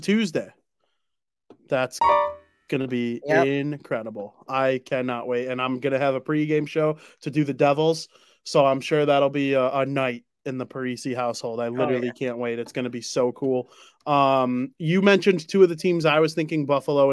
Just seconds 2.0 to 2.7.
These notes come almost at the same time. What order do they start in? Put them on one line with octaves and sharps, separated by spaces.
A#5 C#6 B5 D5 D6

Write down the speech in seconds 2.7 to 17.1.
going to be Yep. incredible. I cannot wait. And I'm going to have a pregame show to do the Devils. So I'm sure that'll be a, a night in the Parisi household. I literally yeah. can't wait. It's going to be so cool. Um, you mentioned two of the teams I was thinking Buffalo